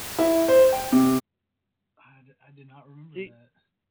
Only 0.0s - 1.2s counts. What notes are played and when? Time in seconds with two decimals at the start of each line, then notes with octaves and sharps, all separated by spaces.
0.19 E4
0.48 C5
0.72 G5
0.92 C3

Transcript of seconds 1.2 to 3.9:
I, I did not remember he, that.